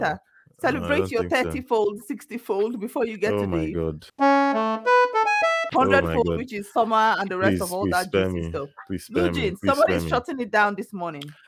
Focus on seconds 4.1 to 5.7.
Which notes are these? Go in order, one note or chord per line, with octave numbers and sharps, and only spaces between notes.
C#4
A3
B4
A4
G#5
E5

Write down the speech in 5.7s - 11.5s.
Oh 100 my fold, god. which is summer and the rest Please, of all please that spare juicy me. stuff. Please Blue spare me. jeans, Please somebody's spare me. shutting it down this morning.